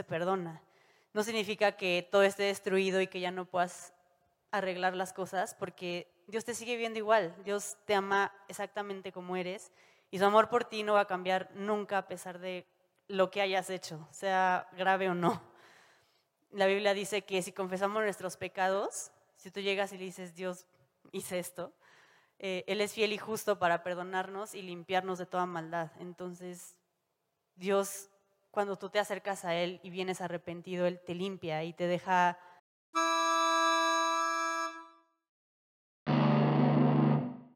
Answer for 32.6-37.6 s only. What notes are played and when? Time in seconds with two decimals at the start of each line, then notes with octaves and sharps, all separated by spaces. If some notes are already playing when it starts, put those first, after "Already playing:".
32.95 E4 D6 E6
36.08 D2 B2